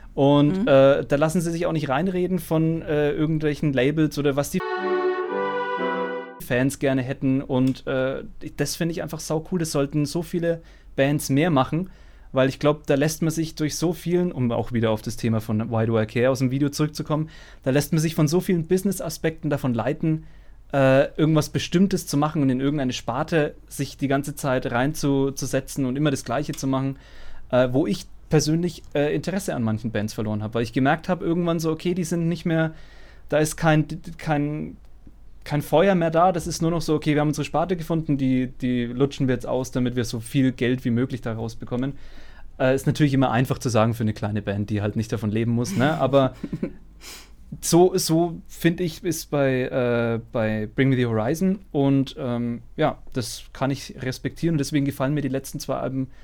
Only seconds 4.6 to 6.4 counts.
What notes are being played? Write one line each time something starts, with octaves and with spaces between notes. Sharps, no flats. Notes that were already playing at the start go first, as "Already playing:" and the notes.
Already playing: F#4 A4
G3 D4
D3 G3 D4 G4 B4
F#3 C4 E4